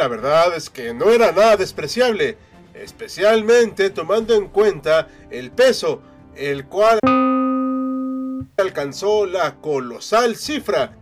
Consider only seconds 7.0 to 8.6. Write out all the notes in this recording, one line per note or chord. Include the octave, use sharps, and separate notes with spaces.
C4 D#6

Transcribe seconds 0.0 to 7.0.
la verdad es que no era nada despreciable, especialmente tomando en cuenta el peso el cual